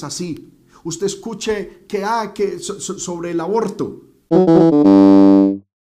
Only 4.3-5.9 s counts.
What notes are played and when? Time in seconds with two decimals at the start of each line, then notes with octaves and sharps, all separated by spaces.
4.31 E3
4.35 F#3
4.47 E3
4.55 F#3
4.59 E3
4.71 D3
4.84 G2